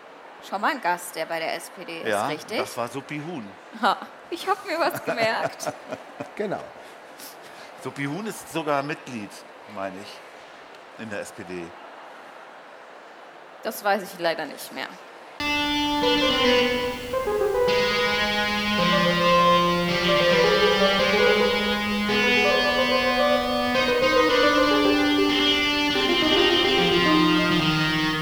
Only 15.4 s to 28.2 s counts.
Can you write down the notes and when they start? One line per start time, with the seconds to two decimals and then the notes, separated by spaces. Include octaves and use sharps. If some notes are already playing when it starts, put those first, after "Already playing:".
Already playing: D4
16.03 D4 B4
16.17 D4 C5
16.30 C4
16.40 B3 B4
17.13 C5
17.27 G#4
17.41 G4
17.54 B4
17.68 G#3
18.78 F3 C5
18.92 D5
19.06 C5
19.20 C5
19.89 G3
20.03 F3
20.08 D5
20.16 F3 C5
20.30 G3 B4
20.44 G#4
20.62 G#4
20.81 D5
20.99 G#3 C5
21.13 G#4
21.20 B4
21.27 G#4
21.41 B4
22.09 B3 G#4
22.23 B4
22.37 G#4
22.45 D5
22.51 C5
22.64 D5
22.78 C5
22.91 C5
23.06 C5
23.19 D5
23.75 D#4 C5
23.88 B4
24.02 D#4 C5
24.12 C5
24.16 B4
24.29 D4 B4
24.43 D5
24.57 C5
24.71 G#4
24.85 G4
25.29 C4
25.40 D4
25.90 D4
25.95 C4 G4
26.09 C4 F4
26.22 D4 D#4
26.31 G4
26.36 D#4 F4
26.50 C4 F4
26.64 C4 G4
26.78 F3 G4
26.92 F3 F4
27.06 D#4
27.52 F3
27.61 D#3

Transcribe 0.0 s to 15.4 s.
schon mal einen Gast, der bei der SPD ist, ja, richtig? das war Suppi Huhn. Ha, ich habe mir was gemerkt. genau. Suppi Huhn ist sogar Mitglied, meine ich, in der SPD. Das weiß ich leider nicht mehr.